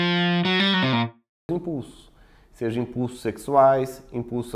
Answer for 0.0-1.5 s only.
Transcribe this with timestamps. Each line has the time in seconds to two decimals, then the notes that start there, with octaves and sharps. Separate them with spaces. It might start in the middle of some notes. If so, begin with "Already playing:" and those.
Already playing: F3
0.45 F#3
0.60 G3
0.74 F#3
0.83 C3
0.93 A#2